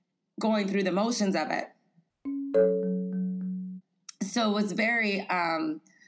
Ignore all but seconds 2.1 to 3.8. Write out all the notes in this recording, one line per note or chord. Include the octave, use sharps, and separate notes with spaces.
C#4
F#3 A4 C#5
F#3
F#3
F#3